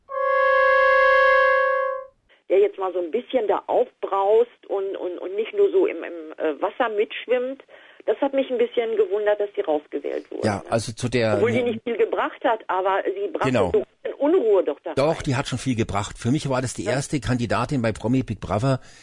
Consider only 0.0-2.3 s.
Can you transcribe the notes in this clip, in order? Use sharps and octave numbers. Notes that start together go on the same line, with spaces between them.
C5 C#5 C6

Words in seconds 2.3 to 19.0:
der jetzt mal so ein bisschen da aufbraust und, und, und nicht nur so im, im äh, Wasser mitschwimmt. Das hat mich ein bisschen gewundert, dass sie rausgewählt wurde. Ja, also zu der. Obwohl sie nicht viel gebracht hat, aber sie brachte genau. so ein Unruhe doch da. Doch, die hat schon viel gebracht. Für mich war das die erste Kandidatin bei Promi Big Brother,